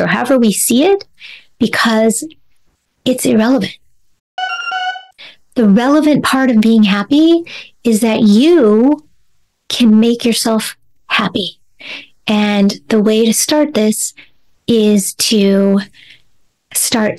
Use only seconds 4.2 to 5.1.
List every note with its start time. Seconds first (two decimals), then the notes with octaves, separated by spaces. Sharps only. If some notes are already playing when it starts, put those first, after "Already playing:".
4.38 F#5
4.49 F6
4.60 F6
4.72 F#5